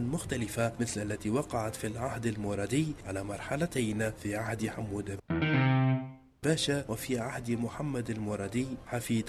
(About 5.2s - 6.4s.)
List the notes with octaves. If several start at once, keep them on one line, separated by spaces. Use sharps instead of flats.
E2
D#3
C3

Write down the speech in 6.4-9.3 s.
باشا وفي عهد محمد المرادي حفيد